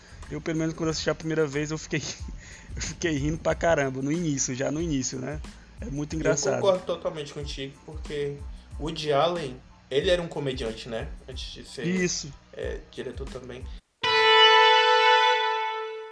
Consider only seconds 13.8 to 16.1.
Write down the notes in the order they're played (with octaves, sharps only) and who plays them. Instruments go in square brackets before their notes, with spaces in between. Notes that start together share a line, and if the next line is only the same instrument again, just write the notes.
[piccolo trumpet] A4 [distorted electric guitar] B4